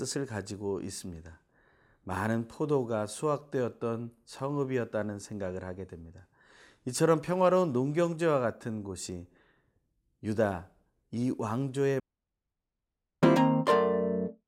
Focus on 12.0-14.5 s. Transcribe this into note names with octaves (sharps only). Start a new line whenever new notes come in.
D#3 G3 A#3 C4 E4 F4
D#3 A#3 C4 A#5
F#2 A3 A#4 D5 C6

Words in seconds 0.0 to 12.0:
뜻을 가지고 있습니다. 많은 포도가 수확되었던 성읍이었다는 생각을 하게 됩니다. 이처럼 평화로운 농경지와 같은 곳이 유다 이 왕조의